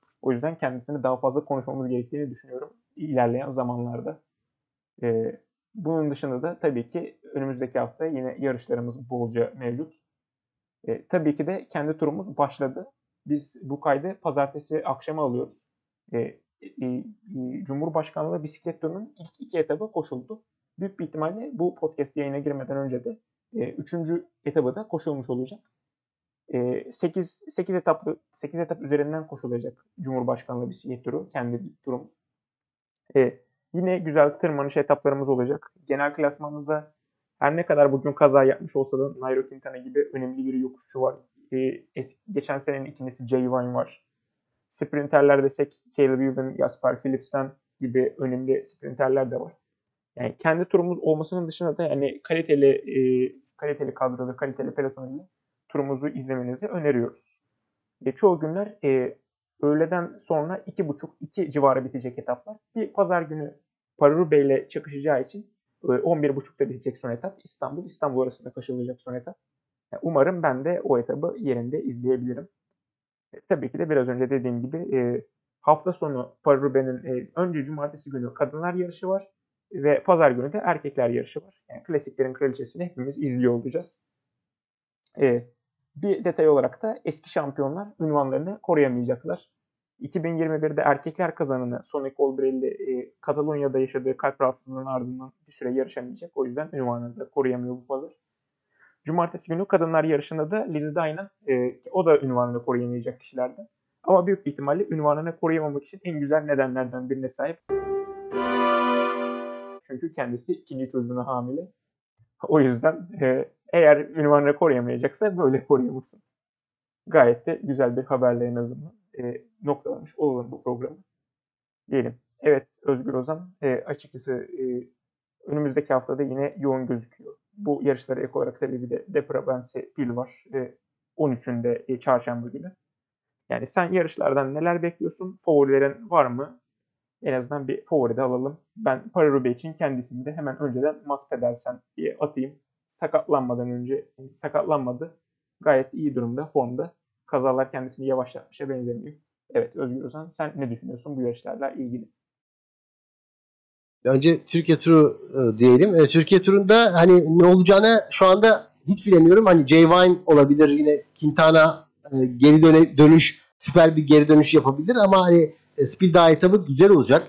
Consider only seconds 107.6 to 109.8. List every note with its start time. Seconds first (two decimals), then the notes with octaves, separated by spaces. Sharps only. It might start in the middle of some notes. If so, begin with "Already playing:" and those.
107.69 G4
108.32 B3 F4 G4 B4 D5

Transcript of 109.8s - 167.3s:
Çünkü kendisi ikinci çocuğuna hamile. O yüzden e, eğer ünvanını koruyamayacaksa böyle koruyamasın. Gayet de güzel bir haberle en azından e, noktalamış olalım bu programı. Diyelim. Evet Özgür Ozan e, açıkçası e, önümüzdeki haftada yine yoğun gözüküyor. Bu yarışlara ek olarak tabii bir de Depravense Pil var. E, 13'ünde e, çarşamba günü. Yani sen yarışlardan neler bekliyorsun? Favorilerin var mı? En azından bir favori de alalım. Ben Paris için kendi ismimi de hemen önceden Mas Pedersen diye atayım. Sakatlanmadan önce sakatlanmadı. Gayet iyi durumda, formda. Kazalar kendisini yavaşlatmışa benzemiyor. Evet Özgür Ozan sen ne düşünüyorsun bu yarışlarla ilgili? Önce Türkiye turu e, diyelim. E, Türkiye turunda hani ne olacağını şu anda hiç bilemiyorum. Hani Jay Vine olabilir yine Quintana e, geri döne, dönüş süper bir geri dönüş yapabilir ama hani e, Speed Dağ etabı güzel olacak.